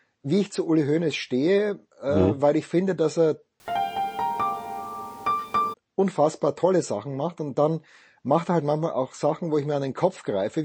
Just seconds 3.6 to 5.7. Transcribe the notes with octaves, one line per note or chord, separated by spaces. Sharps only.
F5
G5
G5
A#5
D6
D6
D6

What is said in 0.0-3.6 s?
wie ich zu Uli Hoeneß stehe, äh, Mhm. weil ich finde, dass er